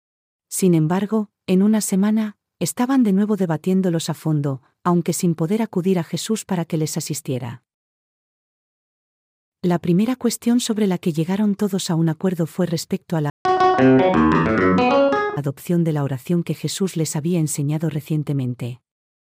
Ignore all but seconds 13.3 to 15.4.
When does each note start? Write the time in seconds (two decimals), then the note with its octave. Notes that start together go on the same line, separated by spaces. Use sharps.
13.45 F#4
13.60 F#4
13.78 C3
13.99 F#3
14.14 D#2
14.32 E2
14.46 A2
14.58 F#2
14.78 B3
14.91 C#4
15.12 G#4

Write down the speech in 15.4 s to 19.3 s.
adopción de la oración que Jesús les había enseñado recientemente.